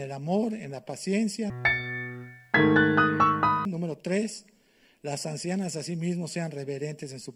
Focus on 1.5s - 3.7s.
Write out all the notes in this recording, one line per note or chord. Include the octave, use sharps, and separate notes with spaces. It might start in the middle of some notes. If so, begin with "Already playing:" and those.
Already playing: B2
A6 C#7
G#2 D#3 A3 G#6 B6
F#6 A6
D#6 F#6
C#6 E6
B5 D#6